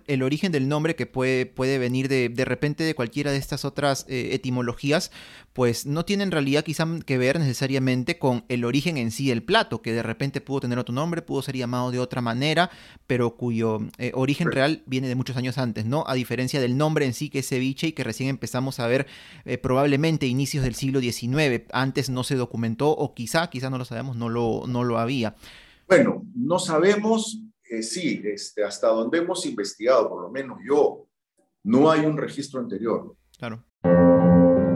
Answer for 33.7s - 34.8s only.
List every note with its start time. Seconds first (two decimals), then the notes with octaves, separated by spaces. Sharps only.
33.84 F2
34.19 F2
34.56 G3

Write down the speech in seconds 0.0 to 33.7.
El origen del nombre que puede, puede venir de, de repente de cualquiera de estas otras eh, etimologías, pues no tiene en realidad quizá que ver necesariamente con el origen en sí del plato, que de repente pudo tener otro nombre, pudo ser llamado de otra manera, pero cuyo eh, origen real viene de muchos años antes, ¿no? A diferencia del nombre en sí que es ceviche y que recién empezamos a ver eh, probablemente inicios del siglo XIX, antes no se documentó o quizá, quizá no lo sabemos, no lo, no lo había bueno, no sabemos, eh, sí, este, hasta donde hemos investigado, por lo menos yo, no hay un registro anterior claro.